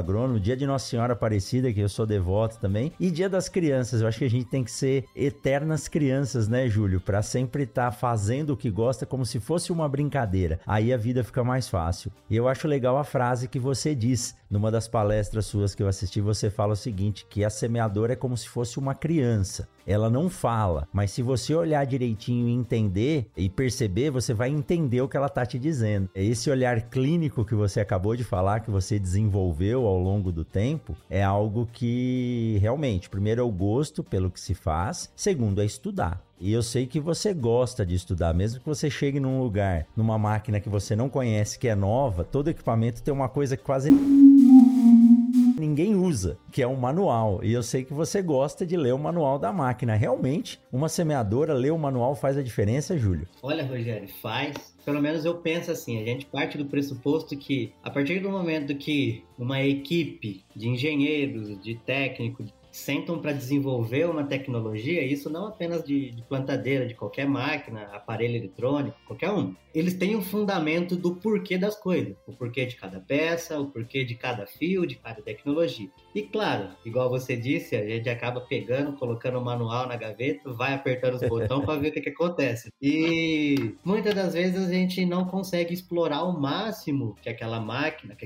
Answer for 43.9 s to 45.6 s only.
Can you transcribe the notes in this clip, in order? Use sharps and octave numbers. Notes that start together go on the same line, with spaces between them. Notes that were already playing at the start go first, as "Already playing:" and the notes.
Already playing: C#4
B3
C4
A#3
B3
B3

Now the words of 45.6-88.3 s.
ninguém usa, que é um manual. E eu sei que você gosta de ler o manual da máquina. Realmente, uma semeadora ler o manual faz a diferença, Júlio? Olha, Rogério, faz. Pelo menos eu penso assim, a gente parte do pressuposto que a partir do momento que uma equipe de engenheiros, de técnicos, sentam para desenvolver uma tecnologia, isso não apenas de, de, plantadeira, de qualquer máquina, aparelho eletrônico, qualquer um. Eles têm um fundamento do porquê das coisas, o porquê de cada peça, o porquê de cada fio, de cada tecnologia. E claro, igual você disse, a gente acaba pegando, colocando o manual na gaveta, vai apertando os botões para ver o que, que acontece. E muitas das vezes a gente não consegue explorar o máximo que aquela máquina, que